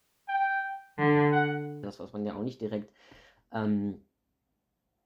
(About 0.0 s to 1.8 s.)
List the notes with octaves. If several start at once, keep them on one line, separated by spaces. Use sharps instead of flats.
G5
D3
F#5